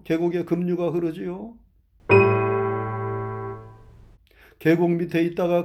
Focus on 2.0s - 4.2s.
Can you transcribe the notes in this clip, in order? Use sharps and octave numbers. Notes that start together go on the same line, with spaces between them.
A2 G3 D#7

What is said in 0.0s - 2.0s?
계곡에 급류가 흐르지요.